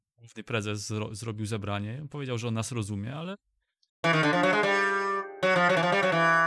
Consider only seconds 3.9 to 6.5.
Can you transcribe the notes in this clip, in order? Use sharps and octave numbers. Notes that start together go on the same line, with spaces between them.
E3
D#3
D3
F3
F#3
G#3
G3
F#3
F3
F#3
E3
F3
G3
F#3
E3